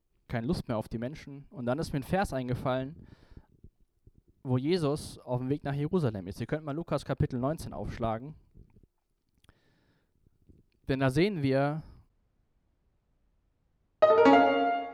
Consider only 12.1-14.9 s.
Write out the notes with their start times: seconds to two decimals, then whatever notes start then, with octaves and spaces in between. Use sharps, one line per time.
14.02 D#5
14.10 A4
14.18 A#4
14.25 C#4
14.33 F5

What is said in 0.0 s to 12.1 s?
keine Lust mehr auf die Menschen? Und dann ist mir ein Vers eingefallen, wo Jesus auf dem Weg nach Jerusalem ist. Ihr könnt mal Lukas Kapitel 19 aufschlagen. Denn da sehen wir,